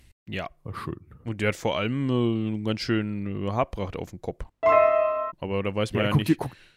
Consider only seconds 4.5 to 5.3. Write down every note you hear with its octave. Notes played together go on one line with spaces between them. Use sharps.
D#5 E5 C6 E6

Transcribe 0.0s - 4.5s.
Ja. War schön. Und der hat vor allem äh, ganz schön äh, Haarpracht auf dem Kopf.